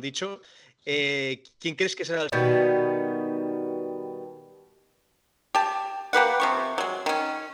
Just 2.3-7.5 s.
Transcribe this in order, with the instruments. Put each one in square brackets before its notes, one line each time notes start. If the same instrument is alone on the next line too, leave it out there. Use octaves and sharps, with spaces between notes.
[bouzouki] B2 D#3 G3 B3
[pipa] G4 A5
A#3 G4 B4 F#5
C3 F3 C#6
F#3 G#3
D#3 C#4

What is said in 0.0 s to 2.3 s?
dicho. Eh, ¿Quién crees que será el